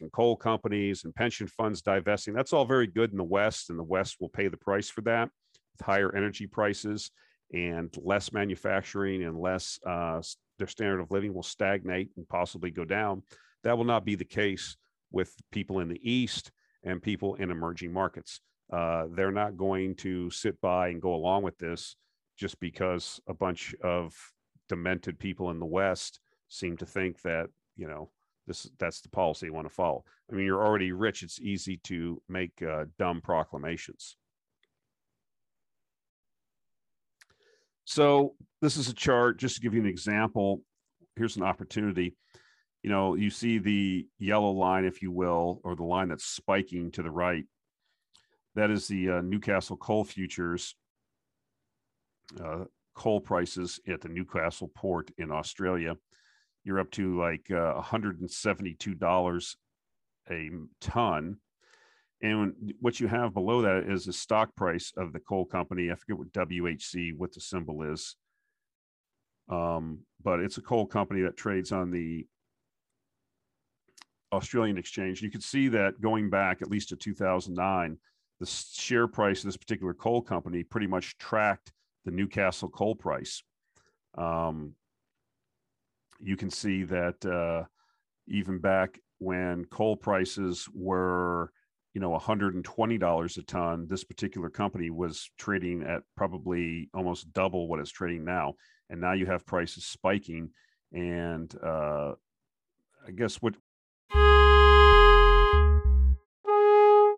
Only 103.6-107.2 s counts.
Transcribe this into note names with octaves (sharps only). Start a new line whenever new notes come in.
C#2 G#4 C6
F1
D2
C2
G#4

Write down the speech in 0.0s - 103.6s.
and coal companies and pension funds divesting, that's all very good in the West, and the West will pay the price for that with higher energy prices and less manufacturing and less uh, their standard of living will stagnate and possibly go down. That will not be the case with people in the East and people in emerging markets. Uh, they're not going to sit by and go along with this just because a bunch of demented people in the West seem to think that, you know, this that's the policy you want to follow. I mean, you're already rich. It's easy to make uh, dumb proclamations. So this is a chart just to give you an example. Here's an opportunity. You know, you see the yellow line, if you will, or the line that's spiking to the right. That is the uh, Newcastle coal futures uh, coal prices at the Newcastle port in Australia. You're up to like uh, $172 a ton. And what you have below that is the stock price of the coal company. I forget what WHC, what the symbol is. Um, but it's a coal company that trades on the Australian exchange. You can see that going back at least to 2009, the share price of this particular coal company pretty much tracked the Newcastle coal price. Um, you can see that uh, even back when coal prices were you know $120 a ton this particular company was trading at probably almost double what it's trading now. And now you have prices spiking. And uh, i guess what,